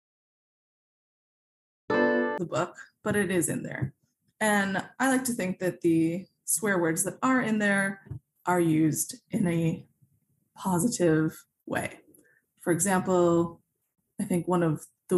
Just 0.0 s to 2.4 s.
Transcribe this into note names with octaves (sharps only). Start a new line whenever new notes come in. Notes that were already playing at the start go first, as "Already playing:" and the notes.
B3 D4 F4 A4 B4 C5 B5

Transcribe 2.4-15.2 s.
the book, but it is in there. And I like to think that the swear words that are in there are used in a positive way. For example, I think one of the